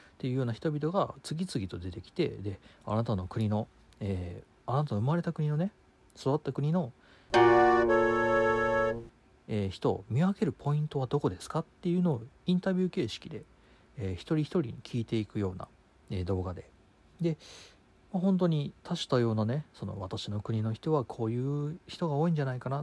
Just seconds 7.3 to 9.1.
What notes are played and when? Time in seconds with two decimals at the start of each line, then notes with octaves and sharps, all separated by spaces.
7.34 A#2 F#4 D5
7.88 A4 C#5